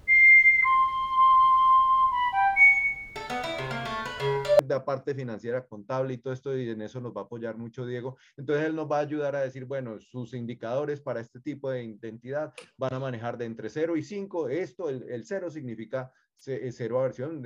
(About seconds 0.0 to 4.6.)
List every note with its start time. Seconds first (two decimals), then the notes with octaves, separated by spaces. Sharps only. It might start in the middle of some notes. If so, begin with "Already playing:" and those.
0.08 C7
0.64 C6
2.11 B5
2.33 G5
2.56 C#7
3.16 A4
3.30 B3
3.44 E4
3.58 C3
3.71 A#3
3.85 A3
4.06 B4
4.20 C#3
4.45 D5